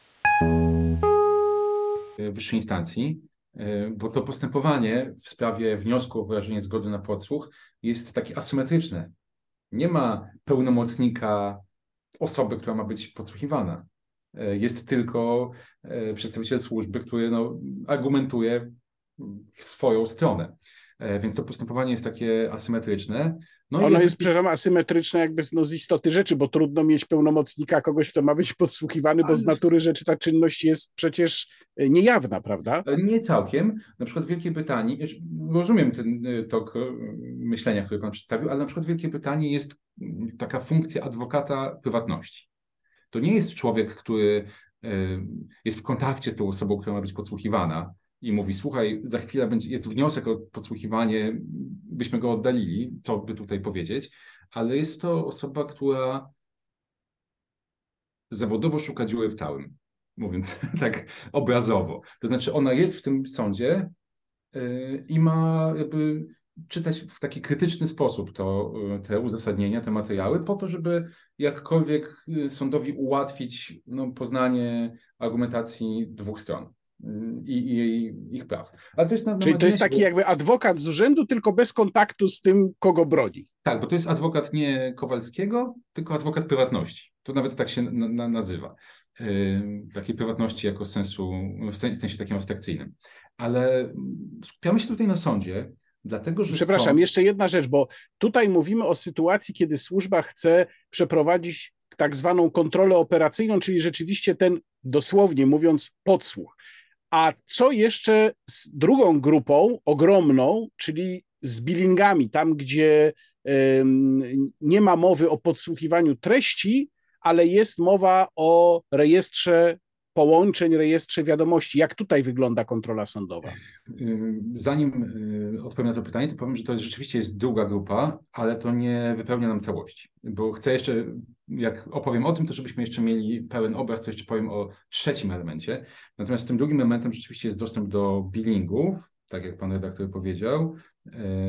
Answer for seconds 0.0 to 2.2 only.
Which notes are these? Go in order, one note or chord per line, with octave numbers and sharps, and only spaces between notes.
G#5
E2
G#4